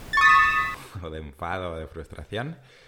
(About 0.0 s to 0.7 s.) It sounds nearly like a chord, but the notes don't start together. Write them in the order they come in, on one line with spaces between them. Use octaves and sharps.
A6 C#6 D#6 B6 E7